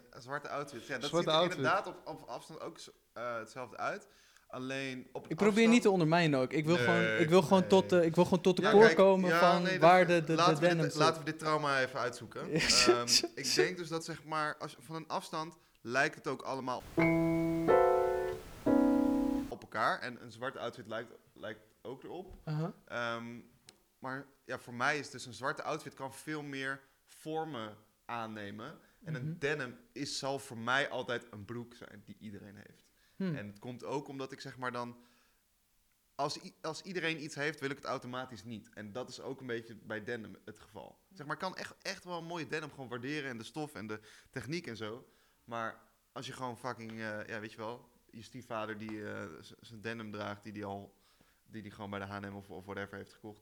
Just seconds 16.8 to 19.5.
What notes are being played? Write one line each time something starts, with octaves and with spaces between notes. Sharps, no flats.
E3 C7 C#7
F#4 A4 B4 C5 F5
B3 C#4 D#4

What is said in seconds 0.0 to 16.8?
zwarte outfit. Ja, dat Zwarte ziet er outfit. inderdaad op, op afstand ook eh, hetzelfde uit. Alleen op Ik probeer niet te ondermijnen ook. Ik wil Nee, gewoon, ik wil gewoon, nee. tot, de, ik wil gewoon tot de Ja, kijk, komen ja, van nee, waar de, de, de laten, we denim dit, laten we dit trauma even uitzoeken. Ehm, ik denk dus dat zeg maar, als, van een afstand lijkt het ook allemaal